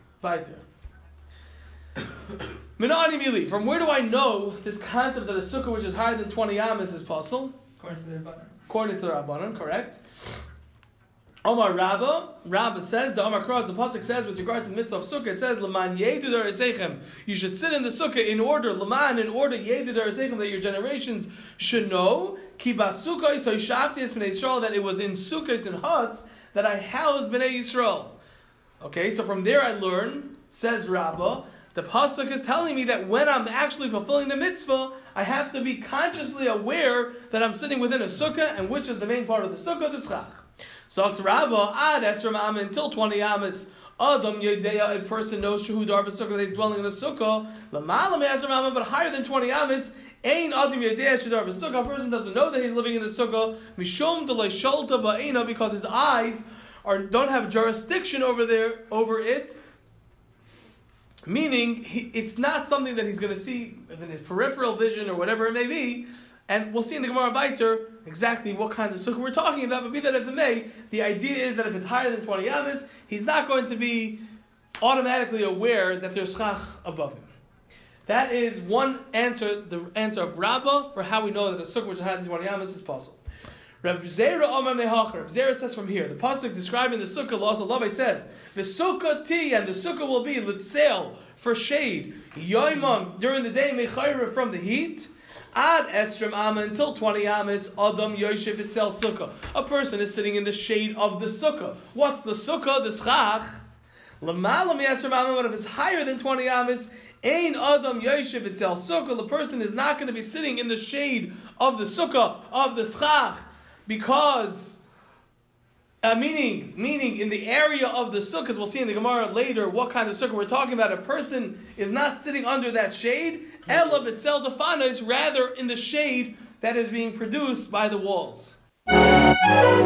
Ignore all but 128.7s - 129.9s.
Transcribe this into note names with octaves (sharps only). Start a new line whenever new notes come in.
D2 C#3 F#3 F#5
G#2 F#3 G#5
B4